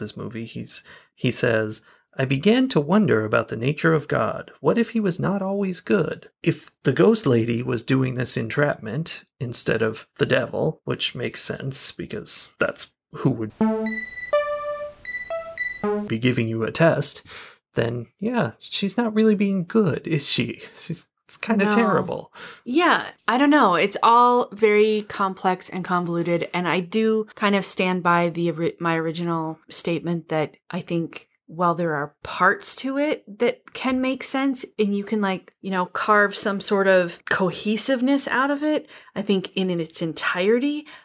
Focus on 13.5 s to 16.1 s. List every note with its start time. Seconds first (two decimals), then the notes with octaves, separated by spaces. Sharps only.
13.61 A3
13.86 B6
14.33 D5
15.05 B6
15.30 E5
15.58 B6
15.83 G#3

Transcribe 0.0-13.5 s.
this movie. He's he says, "I began to wonder about the nature of God. What if he was not always good? If the ghost lady was doing this entrapment instead of the devil, which makes sense because that's who would